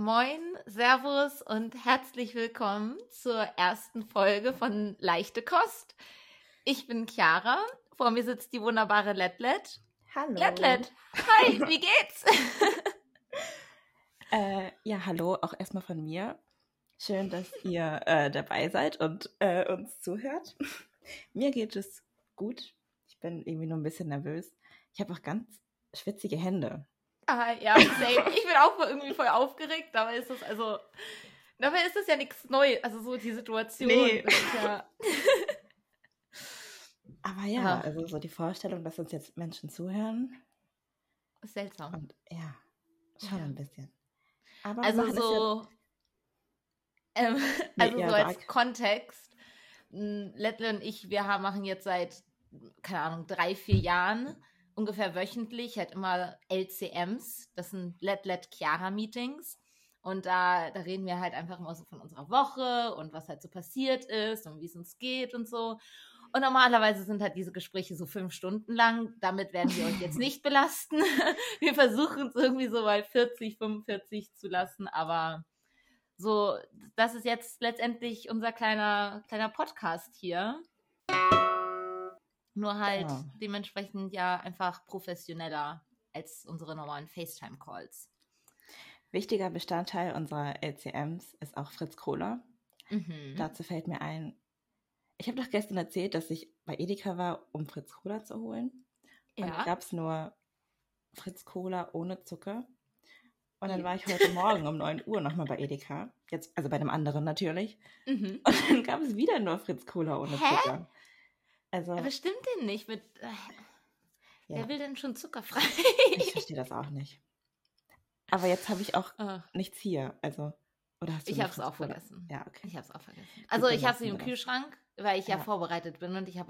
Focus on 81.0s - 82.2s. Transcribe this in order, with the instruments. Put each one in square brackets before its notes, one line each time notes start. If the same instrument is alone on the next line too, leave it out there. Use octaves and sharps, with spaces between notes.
[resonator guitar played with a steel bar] F#3 F#4
[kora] E5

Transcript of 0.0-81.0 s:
Moin, Servus und herzlich willkommen zur ersten Folge von Leichte Kost. Ich bin Chiara, vor mir sitzt die wunderbare Letlet. Hallo. Letlet, hi, wie geht's? äh, ja, hallo, auch erstmal von mir. Schön, dass ihr äh, dabei seid und äh, uns zuhört. mir geht es gut. Ich bin irgendwie nur ein bisschen nervös. Ich habe auch ganz schwitzige Hände. Ah, ja, same. Ich bin auch irgendwie voll aufgeregt, aber ist das also. Dabei ist das ja nichts Neues. Also so die Situation. Nee. Ja aber ja, ja, also so die Vorstellung, dass uns jetzt Menschen zuhören. Ist seltsam. Und ja, schon ja. ein bisschen. Aber also so. Ja, ähm, nee, also so als Kontext. Lettle und ich, wir haben, machen jetzt seit, keine Ahnung, drei, vier Jahren ungefähr wöchentlich halt immer LCMs, das sind Let Let Chiara Meetings. Und da, da reden wir halt einfach immer so von unserer Woche und was halt so passiert ist und wie es uns geht und so. Und normalerweise sind halt diese Gespräche so fünf Stunden lang. Damit werden wir euch jetzt nicht belasten. Wir versuchen es irgendwie so bei 40, 45 zu lassen, aber so, das ist jetzt letztendlich unser kleiner, kleiner Podcast hier.